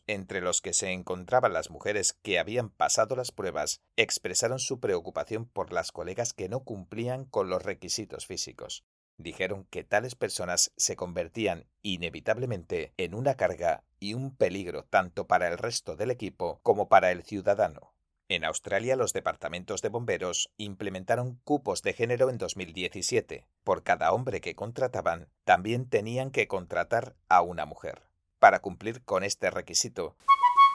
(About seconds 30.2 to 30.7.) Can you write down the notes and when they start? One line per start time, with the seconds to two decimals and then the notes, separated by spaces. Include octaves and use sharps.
30.28 C#6
30.42 B5
30.57 C#6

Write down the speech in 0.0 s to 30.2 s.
entre los que se encontraban las mujeres que habían pasado las pruebas, expresaron su preocupación por las colegas que no cumplían con los requisitos físicos. Dijeron que tales personas se convertían inevitablemente en una carga y un peligro tanto para el resto del equipo como para el ciudadano. En Australia los departamentos de bomberos implementaron cupos de género en 2017. Por cada hombre que contrataban, también tenían que contratar a una mujer. Para cumplir con este requisito,